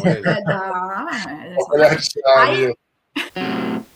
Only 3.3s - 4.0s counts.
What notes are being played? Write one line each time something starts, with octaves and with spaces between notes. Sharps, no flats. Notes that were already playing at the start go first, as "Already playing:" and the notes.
A2 C3 F#3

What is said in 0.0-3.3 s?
É, dá. É, aí,